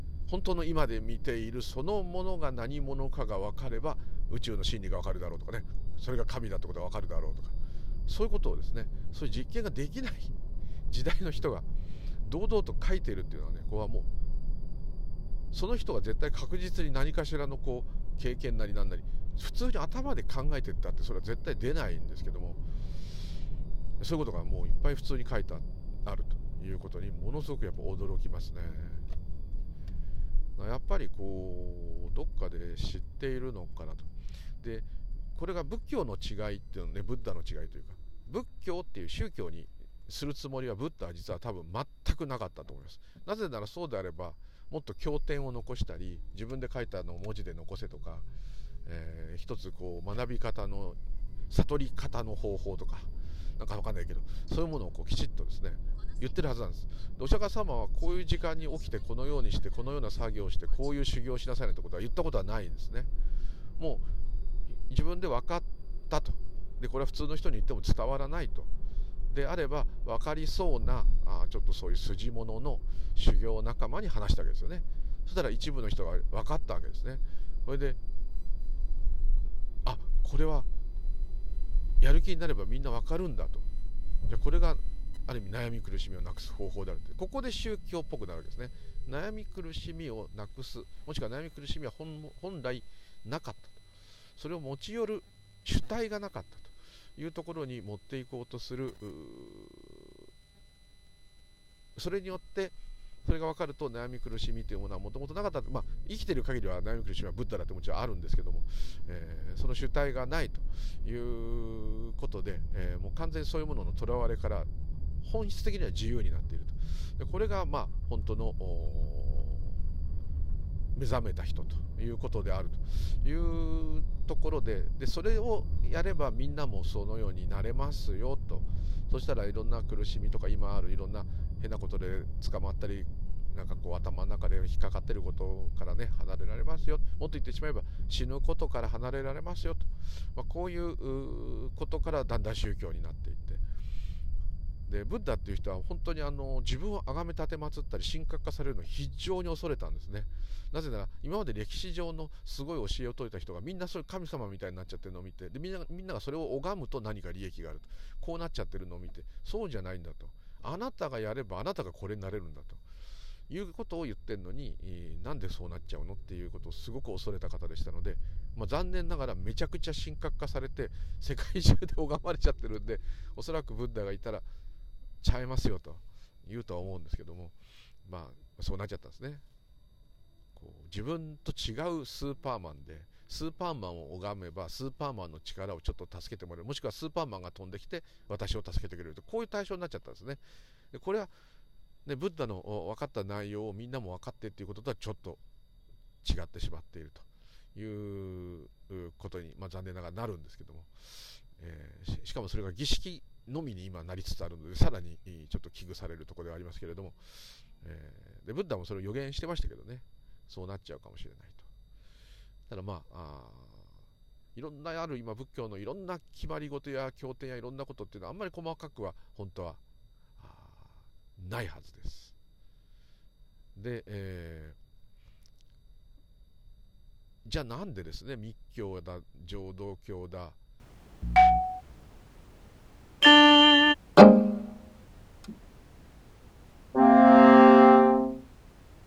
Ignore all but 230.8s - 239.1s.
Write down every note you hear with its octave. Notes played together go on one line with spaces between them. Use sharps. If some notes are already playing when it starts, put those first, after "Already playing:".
A#1
F#5
D4 A6 F7 G7
D3 G3 G#3 A#3 C4
C3 A#3 C4